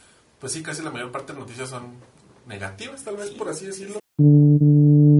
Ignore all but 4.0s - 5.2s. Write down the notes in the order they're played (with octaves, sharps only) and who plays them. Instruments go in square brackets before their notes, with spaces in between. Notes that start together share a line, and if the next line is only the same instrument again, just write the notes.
[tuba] D3
D3